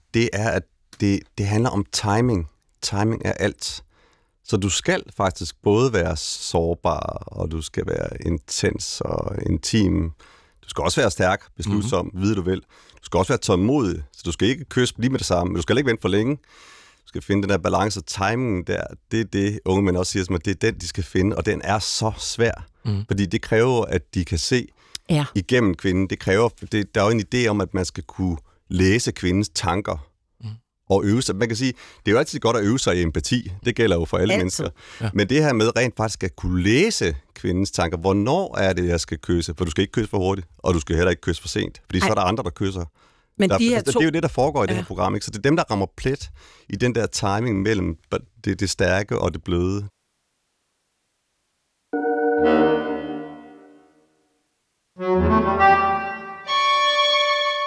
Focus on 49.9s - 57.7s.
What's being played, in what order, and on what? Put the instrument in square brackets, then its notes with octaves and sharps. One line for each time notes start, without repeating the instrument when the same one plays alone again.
[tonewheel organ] D4 A#4 F#5
[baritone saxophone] D#2
[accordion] F#3
E2
A3
G3
G4
[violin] D5 C#6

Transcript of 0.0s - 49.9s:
det er, at det, det handler om timing. Timing er alt. Så du skal faktisk både være sårbar, og du skal være intens og intim. Du skal også være stærk, beslutsom, mm-hmm. ved du vel. Du skal også være tålmodig, så du skal ikke kysse lige med det samme, men du skal ikke vente for længe. Du skal finde den der balance og timingen der. Det er det, unge mænd også siger, at det er den, de skal finde, og den er så svær. Mm. Fordi det kræver, at de kan se ja. igennem kvinden. Det kræver, det, der er jo en idé om, at man skal kunne læse kvindens tanker og øve sig. Man kan sige, det er jo altid godt at øve sig i empati. Det gælder jo for alle altid. mennesker. Ja. Men det her med rent faktisk at kunne læse kvindens tanker. Hvornår er det, jeg skal kysse? For du skal ikke kysse for hurtigt, og du skal heller ikke kysse for sent. Fordi Ej. så er der andre, der kysser. Men der, de her altså, to... Det er jo det, der foregår i ja. det her program. Ikke? Så det er dem, der rammer plet i den der timing mellem det, det stærke og det bløde.